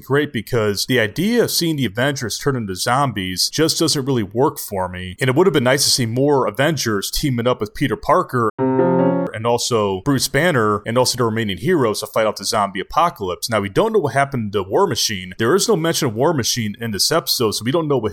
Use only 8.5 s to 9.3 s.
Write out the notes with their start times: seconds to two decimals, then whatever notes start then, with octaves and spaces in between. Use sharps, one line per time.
8.59 C3
8.79 F3
8.99 C#4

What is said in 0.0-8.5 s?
great because the idea of seeing the Avengers turn into zombies just doesn't really work for me. And it would have been nice to see more Avengers teaming up with Peter Parker